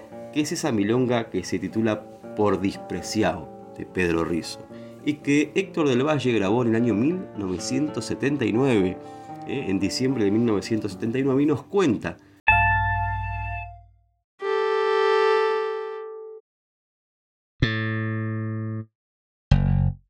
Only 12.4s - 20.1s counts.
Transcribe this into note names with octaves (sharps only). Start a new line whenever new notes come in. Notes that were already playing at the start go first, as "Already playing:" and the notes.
A#1 G2 F5 A5
G4 A4
A2
F#1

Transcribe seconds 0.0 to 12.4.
que es esa milonga que se titula Por despreciado de Pedro Rizo y que Héctor del Valle grabó en el año 1979, eh, en diciembre de 1979, y nos cuenta